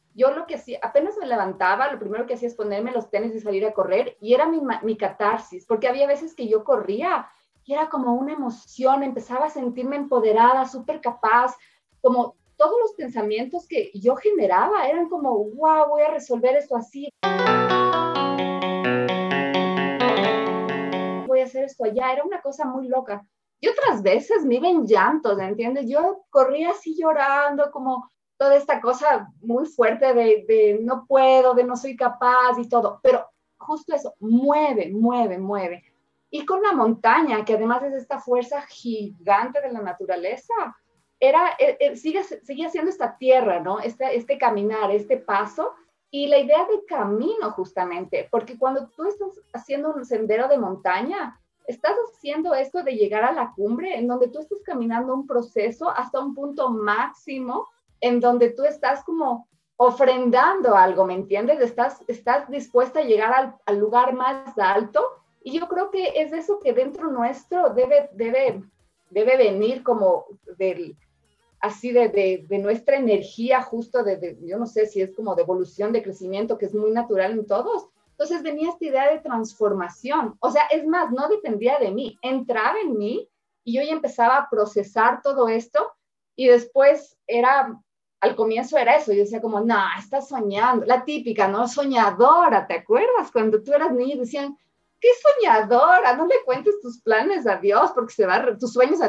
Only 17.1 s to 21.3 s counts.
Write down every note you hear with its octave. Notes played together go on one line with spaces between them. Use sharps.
F#3 G4
B4
B2 A4
B2 F#4
B2 E4
F#3 C#4
F#3
F#3
B2
F#3
C#3
F#3
C#3
C#3 B3
A3
G3
C#3 A3
F#3
C#3
F#3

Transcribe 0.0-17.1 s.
yo lo que hacía, apenas me levantaba, lo primero que hacía es ponerme los tenis y salir a correr, y era mi, mi catarsis, porque había veces que yo corría y era como una emoción, empezaba a sentirme empoderada, súper capaz, como todos los pensamientos que yo generaba eran como, wow, voy a resolver esto así,